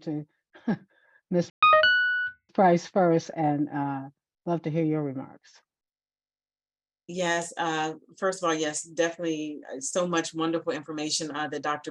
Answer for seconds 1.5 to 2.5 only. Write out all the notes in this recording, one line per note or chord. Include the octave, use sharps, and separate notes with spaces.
D#6
D#5
F#6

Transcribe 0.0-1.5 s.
to Ms.